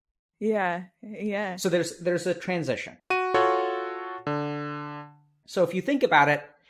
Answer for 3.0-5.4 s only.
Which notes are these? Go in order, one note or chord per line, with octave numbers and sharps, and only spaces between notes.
F#4 D#7
F4 F#4 A4 C#5 F#5
D3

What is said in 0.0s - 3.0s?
Yeah. Yeah. So there's there's a transition.